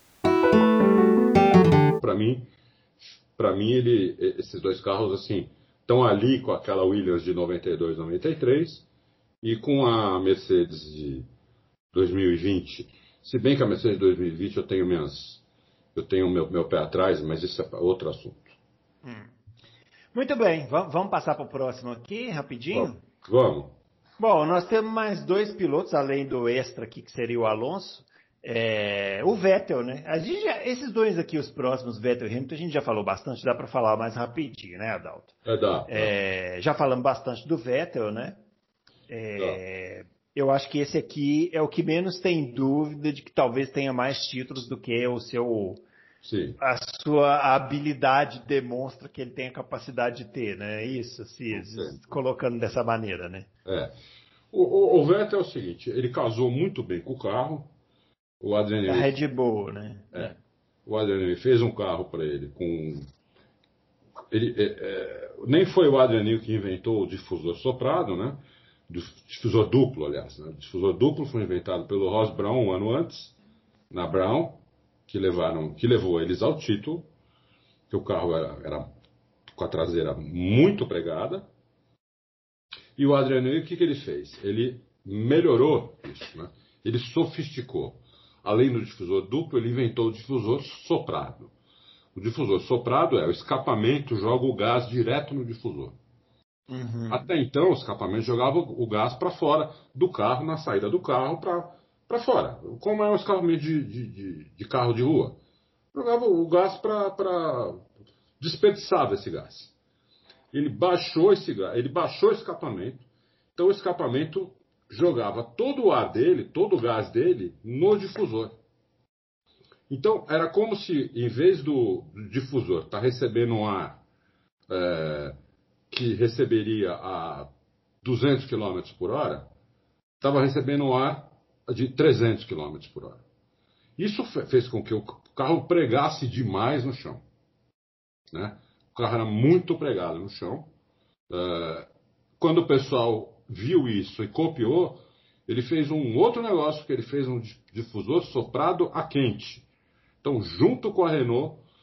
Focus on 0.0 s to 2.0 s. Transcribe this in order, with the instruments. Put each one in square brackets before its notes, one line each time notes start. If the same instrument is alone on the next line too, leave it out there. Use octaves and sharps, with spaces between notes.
[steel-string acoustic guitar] E4 [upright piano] F#4
[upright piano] B4
[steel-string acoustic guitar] A3
[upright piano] B4
G3
F#4
B3
[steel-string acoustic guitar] G3 [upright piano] G4
[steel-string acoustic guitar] F#3 [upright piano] A3
[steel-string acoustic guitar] E3
[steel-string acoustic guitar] D3 [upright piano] G4